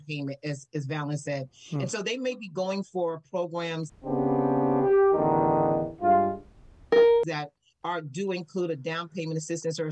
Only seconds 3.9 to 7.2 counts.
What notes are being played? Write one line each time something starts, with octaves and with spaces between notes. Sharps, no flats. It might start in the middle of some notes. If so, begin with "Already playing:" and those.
C#3 B3 C4 D4 G4
G4
A1 E2 D3 D#3 D#4
G2 G#3 F4
A#4